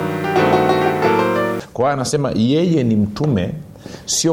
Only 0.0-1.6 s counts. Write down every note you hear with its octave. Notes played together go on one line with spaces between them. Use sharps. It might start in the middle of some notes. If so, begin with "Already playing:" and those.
Already playing: G2 D#3 F#3
G4
G2 D#3 A3 C4 F#4
F#4
F#4
G4
F#4
A2 F#3 A#3 A4
C5
D5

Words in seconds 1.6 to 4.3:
Kwa hiyo anasema yeye ni mtume sio